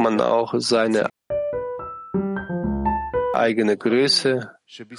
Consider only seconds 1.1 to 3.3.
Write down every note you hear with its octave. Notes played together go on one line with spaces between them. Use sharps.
D5
B4
E6
G3
G6
F3
C#2
A5
B4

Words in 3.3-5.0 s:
eigene Größe